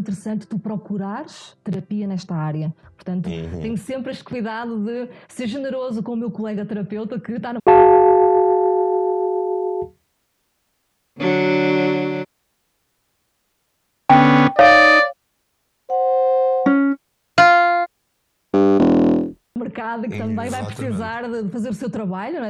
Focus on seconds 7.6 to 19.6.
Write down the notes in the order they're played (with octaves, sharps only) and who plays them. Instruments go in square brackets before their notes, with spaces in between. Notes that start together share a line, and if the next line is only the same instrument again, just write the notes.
[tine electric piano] F#4 G#4 F5 A5
[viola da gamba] D3 F#3 D4
[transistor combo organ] D3 B3 C#4 [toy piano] G5
[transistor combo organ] D#4 [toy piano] C#5 F5 [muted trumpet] D5
[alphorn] C5 [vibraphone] F#5
[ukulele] C#4
[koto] F4
[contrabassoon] G2
E1